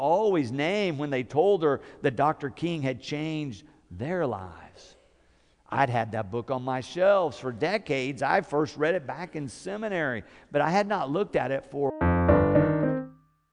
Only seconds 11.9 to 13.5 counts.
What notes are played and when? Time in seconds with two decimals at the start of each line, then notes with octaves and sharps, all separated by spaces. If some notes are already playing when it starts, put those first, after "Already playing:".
Already playing: D#4
12.01 F2
12.28 G1 D4
12.55 D#3 D4
12.83 C4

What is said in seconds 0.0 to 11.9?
always name when they told her that Dr. King had changed their lives. I'd had that book on my shelves for decades. I first read it back in seminary, but I had not looked at it for